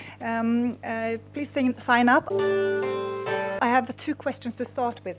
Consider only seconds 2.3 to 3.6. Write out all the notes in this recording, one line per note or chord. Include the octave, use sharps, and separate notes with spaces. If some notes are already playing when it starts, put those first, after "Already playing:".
Already playing: A2 G3
D4
C4
A2 G3 A4